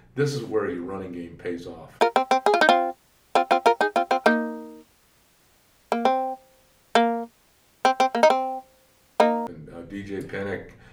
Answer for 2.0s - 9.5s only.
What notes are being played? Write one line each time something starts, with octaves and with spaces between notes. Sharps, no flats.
F4 A#4
C4
C4
G#4
F4
D#4
C4 F4
C4 F4
C4 F4
F4 A#4
D#4 G#4
C4 F4
C4 F4
A#3 D#4
A#3
C4
A#3
C4
C4
A#3
D#4
C4
A#3 D#4